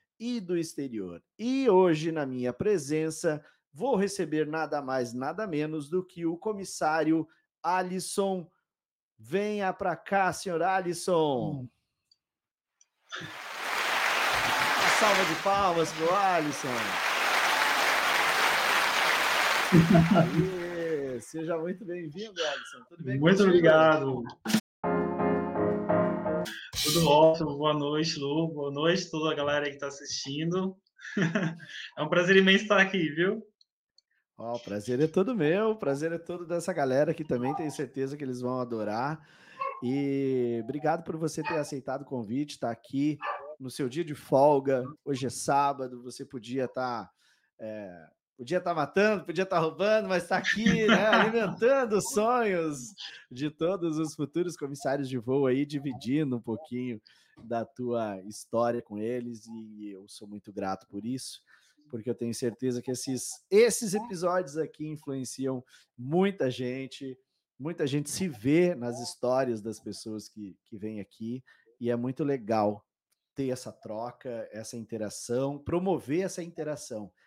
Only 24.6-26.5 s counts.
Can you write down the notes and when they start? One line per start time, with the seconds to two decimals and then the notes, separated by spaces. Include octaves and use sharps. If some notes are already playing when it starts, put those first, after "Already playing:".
24.83 F2 F3 G#3 C#4 F4
25.19 F2 F3 G#3 C#4 F4
25.55 G#1 G#2 F3 G#3 D#4
25.89 G#1 G#2 F3 G#3 D#4
26.25 F3 A#3 D#4